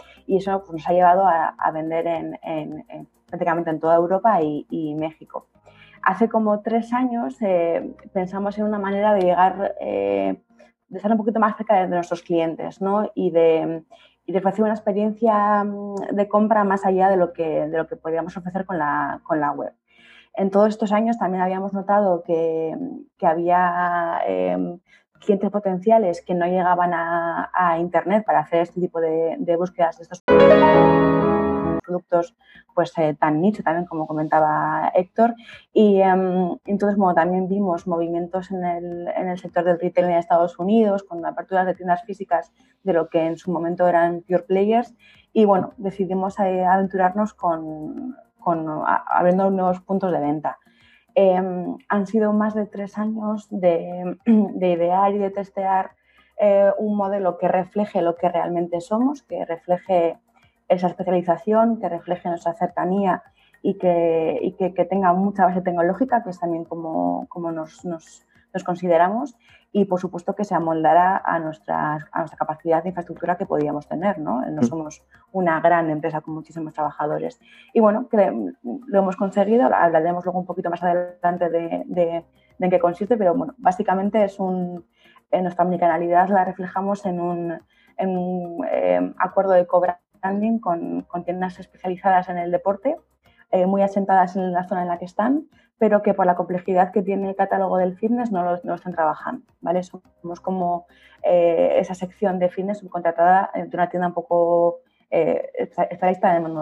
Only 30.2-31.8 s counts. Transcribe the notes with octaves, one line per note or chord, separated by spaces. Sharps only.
E3 G#3 C#4 B4
C#5
D#5
A#5
E3 G#3 C#4 G#5
E3 G#3 C#4
E3